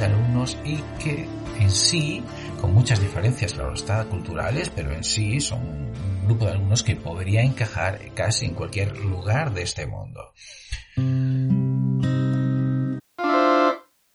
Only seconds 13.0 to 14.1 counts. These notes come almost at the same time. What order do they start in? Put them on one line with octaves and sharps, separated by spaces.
F4 D4 E4 C5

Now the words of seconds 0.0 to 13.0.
alumnos y que en sí con muchas diferencias, claro está, culturales, pero en sí son un grupo de alumnos que podría encajar casi en cualquier lugar de este mundo.